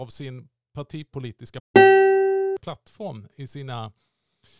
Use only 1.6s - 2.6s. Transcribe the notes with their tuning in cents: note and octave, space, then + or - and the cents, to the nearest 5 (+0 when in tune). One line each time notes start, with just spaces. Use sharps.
G4 -25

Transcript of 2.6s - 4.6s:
plattform i sina,